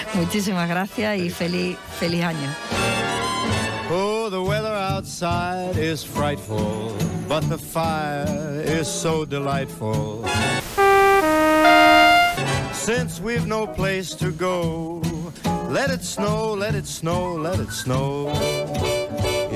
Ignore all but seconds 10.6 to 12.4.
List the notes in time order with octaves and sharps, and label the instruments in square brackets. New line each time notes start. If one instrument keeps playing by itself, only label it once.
[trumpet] G4
D#4
[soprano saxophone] F5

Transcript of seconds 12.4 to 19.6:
Since we've no place to go, let it snow, let it snow, let it snow.